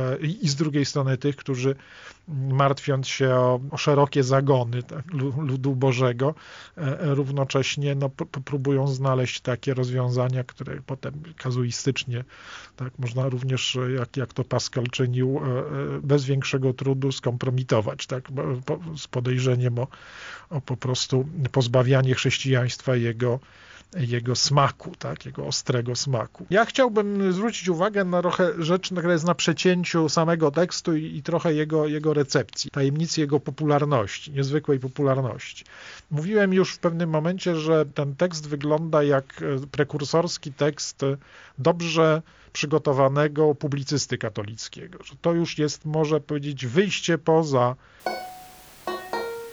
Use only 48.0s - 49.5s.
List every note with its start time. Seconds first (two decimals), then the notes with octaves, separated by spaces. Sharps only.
48.06 F#5
48.87 F#4
49.13 A#4